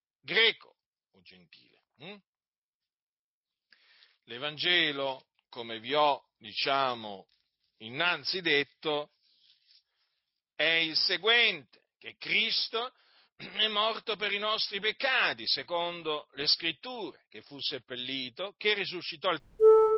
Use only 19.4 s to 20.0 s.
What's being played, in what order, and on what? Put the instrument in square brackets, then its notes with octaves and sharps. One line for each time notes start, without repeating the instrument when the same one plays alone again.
[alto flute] A4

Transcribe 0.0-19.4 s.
greco o gentile. Hm? L'Evangelo, come vi ho, diciamo, innanzi detto, è il seguente, che Cristo è morto per i nostri peccati, secondo le scritture, che fu seppellito, che risuscitò il